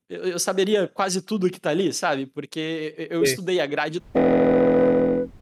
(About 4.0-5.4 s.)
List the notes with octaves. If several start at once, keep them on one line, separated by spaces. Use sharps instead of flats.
F1 B4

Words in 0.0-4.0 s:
Eu, saberia quase tudo que tá ali, sabe? Porque eu Sim. estudei a grade